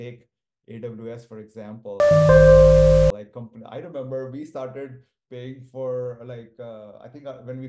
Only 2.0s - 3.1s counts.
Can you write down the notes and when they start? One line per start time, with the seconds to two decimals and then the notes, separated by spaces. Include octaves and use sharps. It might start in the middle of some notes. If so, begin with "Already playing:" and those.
Already playing: D5
2.11 G2 D#3
2.29 A1 C5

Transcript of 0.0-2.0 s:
Take AWS, for example.